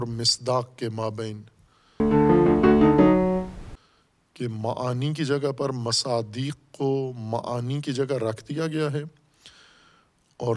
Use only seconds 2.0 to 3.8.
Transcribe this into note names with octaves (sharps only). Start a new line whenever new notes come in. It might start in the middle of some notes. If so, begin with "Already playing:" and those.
Already playing: D2
D3
F3
D2
D2 F#4
D3 D#4
F#3 D#4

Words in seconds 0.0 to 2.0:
مصداق کے مابین